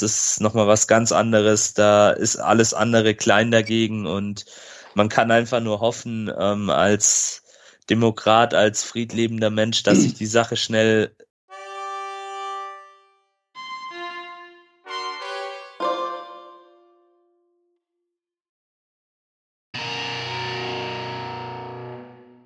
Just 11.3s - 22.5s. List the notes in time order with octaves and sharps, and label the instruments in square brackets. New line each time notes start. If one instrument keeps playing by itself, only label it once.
[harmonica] G4 D5
[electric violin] C6
F4
[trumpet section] D4 F#4 A#4 C6
G4 B4 C#5
[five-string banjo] F4 C5 D5
[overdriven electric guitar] B2 A#4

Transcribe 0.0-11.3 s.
ist nochmal was ganz anderes. Da ist alles andere klein dagegen und man kann einfach nur hoffen, ähm, als Demokrat, als friedlebender Mensch, dass sich die Sache schnell